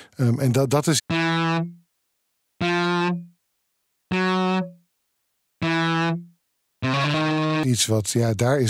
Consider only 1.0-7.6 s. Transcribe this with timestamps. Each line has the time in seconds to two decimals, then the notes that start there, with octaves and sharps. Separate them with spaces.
1.11 E3
2.62 F3
4.12 F#3
5.63 E3
6.83 C3
6.93 C#3
7.04 D3
7.14 D#3